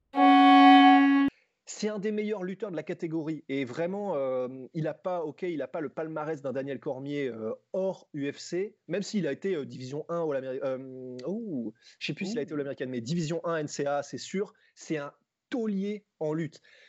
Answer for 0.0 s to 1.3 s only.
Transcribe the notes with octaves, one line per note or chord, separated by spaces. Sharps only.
C#4 F#5